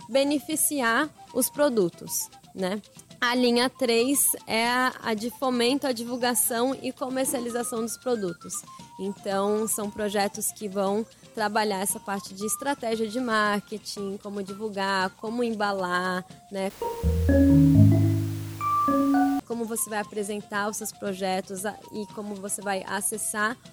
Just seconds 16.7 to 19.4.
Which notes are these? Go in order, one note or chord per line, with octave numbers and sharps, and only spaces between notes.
A#4
E2
C#4
D#3
G#2
E4
D6
C#4
F#5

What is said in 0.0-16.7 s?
beneficiar os produtos, né? A linha 3 é a de fomento à divulgação e comercialização dos produtos. Então, são projetos que vão trabalhar essa parte de estratégia de marketing, como divulgar, como embalar, né,